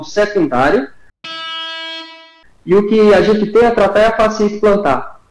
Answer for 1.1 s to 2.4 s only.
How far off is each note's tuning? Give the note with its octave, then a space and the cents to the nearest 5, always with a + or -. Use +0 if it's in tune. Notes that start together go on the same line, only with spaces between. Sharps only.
E4 -20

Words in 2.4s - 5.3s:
e o que a gente tem a tratar é a fascite plantar.